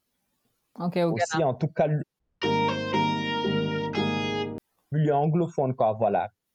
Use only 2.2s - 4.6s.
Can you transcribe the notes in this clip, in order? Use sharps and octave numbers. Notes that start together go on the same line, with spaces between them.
G#1 G#2 G3 A#3 A#4
C5
G#1 G#2 G3 A#3 A#4
G#1 G#2 G3 A#3
G#1 G#2 G3 A#3 G#4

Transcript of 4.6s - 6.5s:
le anglophone, quoi, voilà.